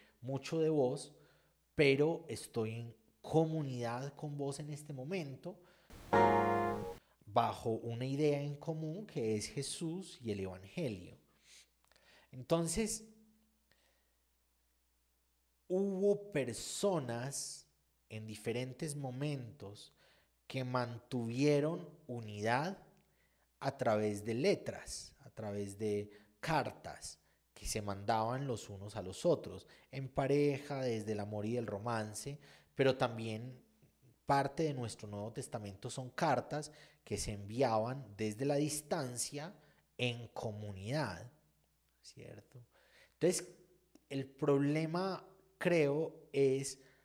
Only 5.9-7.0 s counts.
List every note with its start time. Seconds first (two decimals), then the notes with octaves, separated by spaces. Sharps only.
6.13 G#2 F#3 A#3 F4 A#4 C#5 G#5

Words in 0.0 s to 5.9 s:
mucho de vos, pero estoy en comunidad con vos en este momento